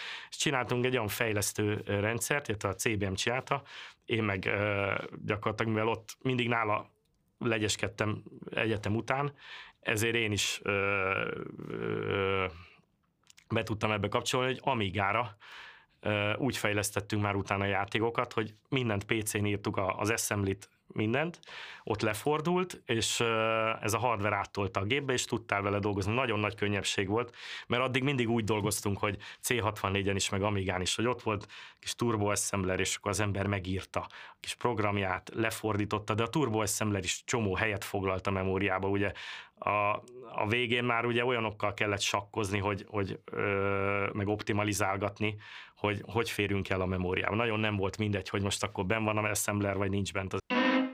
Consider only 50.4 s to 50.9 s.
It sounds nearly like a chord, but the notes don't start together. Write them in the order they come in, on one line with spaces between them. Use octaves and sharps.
B3 D#4 C4